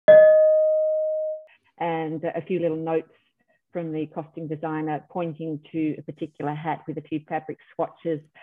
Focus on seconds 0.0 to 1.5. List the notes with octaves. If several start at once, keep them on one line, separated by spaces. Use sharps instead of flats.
D#5